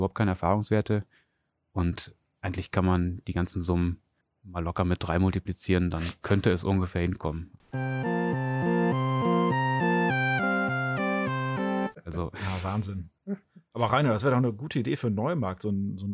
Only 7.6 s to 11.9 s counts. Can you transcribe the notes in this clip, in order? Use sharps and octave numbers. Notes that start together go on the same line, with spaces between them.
C3 G5
F3 A#3 A5
C3 A5
F3 A#3
C3 C6
F3 A#3
C3 A#5
F3 A#3 A5
C3 G5
G3 C4 F5
C3 F5
G3 C4 D5
C3 C5
G3 C4 A4